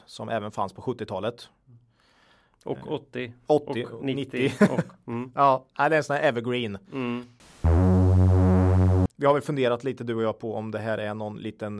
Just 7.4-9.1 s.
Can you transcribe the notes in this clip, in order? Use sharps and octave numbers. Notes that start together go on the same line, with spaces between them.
E2
F#2